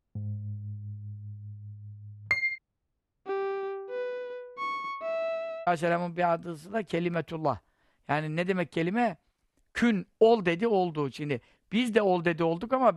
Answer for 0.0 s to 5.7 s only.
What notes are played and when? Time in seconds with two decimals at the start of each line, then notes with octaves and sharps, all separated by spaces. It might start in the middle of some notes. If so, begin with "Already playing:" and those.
0.15 G#2
2.31 C7
3.27 G4
3.90 B4
4.59 C#6
5.02 E5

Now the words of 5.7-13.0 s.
Aleyhisselam'ın bir adısı da kelimetullah. Yani ne demek kelime? Kün, ol dedi, oldu. Şimdi biz de ol dedi olduk ama